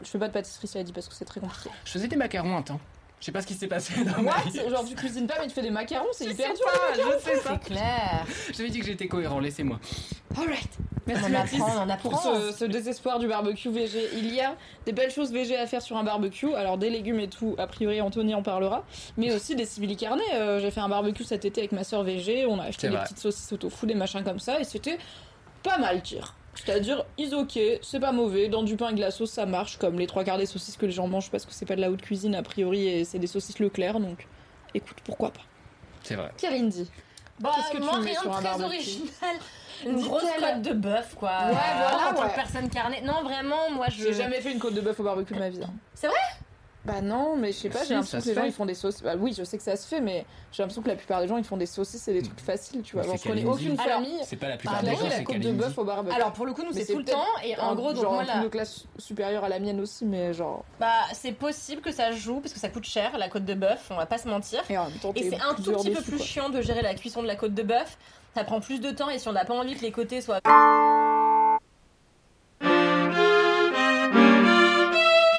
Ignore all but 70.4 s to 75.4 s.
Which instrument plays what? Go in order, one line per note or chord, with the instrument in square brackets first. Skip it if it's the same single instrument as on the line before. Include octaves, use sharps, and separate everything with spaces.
[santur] A3 D4 C6
[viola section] F3 D4
F4 G#4
C4 D#5
G3 A#3 C#4 D4
F4 D5
E5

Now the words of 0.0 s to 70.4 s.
Je fais pas de pâtisserie, ça a dit, parce que c'est très compliqué. Je faisais des macarons un temps. Je sais pas ce qui s'est passé dans ma What vie. Genre, tu cuisines pas, mais tu fais des macarons, c'est hyper dur. je sais pas. C'est clair. J'avais dit que j'étais cohérent, laissez-moi. Alright. On Merci Mathis apprend, on en pour apprend. ce, ce désespoir du barbecue VG. Il y a des belles choses VG à faire sur un barbecue. Alors des légumes et tout, a priori Anthony en parlera. Mais aussi des cibili carnés. Euh, J'ai fait un barbecue cet été avec ma soeur VG. On a acheté des vrai. petites saucisses au tofu, des machins comme ça. Et c'était pas mal tir. C'est-à-dire, is ok, c'est pas mauvais. Dans du pain avec de la sauce, ça marche. Comme les trois quarts des saucisses que les gens mangent parce que c'est pas de la haute cuisine a priori et c'est des saucisses Leclerc. Donc écoute, pourquoi pas. C'est vrai. Kalindi. Bah, Qu'est-ce que tu moi, mets rien sur de un très barbecue original. Une grosse côte de bœuf, quoi. Ouais, voilà, En tant ouais. que personne carnée. Non, vraiment, moi, je. J'ai jamais fait une côte de bœuf au barbecue de ma vie. hein. C'est vrai? Bah non, mais je sais pas, Si, j'ai l'impression que les gens ils font des saucisses. Bah oui, je sais que ça se fait, mais j'ai l'impression que la plupart des gens ils font des saucisses et des trucs faciles, tu vois. Mais Genre, c'est je connais aucune Alors, famille C'est pas la plupart a des gens, la c'est côte de bœuf au barbecue. Alors, pour le coup, nous, c'est c'est tout le temps. Et en gros, donc genre moi, un là. de classe supérieure à la mienne aussi, mais genre. Bah, c'est possible que ça joue parce que ça coûte cher, la côte de bœuf, on va pas se mentir. Et en même temps, Et c'est un tout petit peu plus chiant de gérer la cuisson de la côte de bœuf. Ça prend plus de temps et si on n'a pas envie que les côtés soient